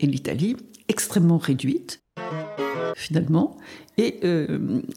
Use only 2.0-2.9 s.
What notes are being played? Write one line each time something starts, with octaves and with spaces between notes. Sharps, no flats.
F3 A3
D#3
G#3
A#3 C#4 G#4
B2 E3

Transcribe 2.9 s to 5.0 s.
finalement, et, euh,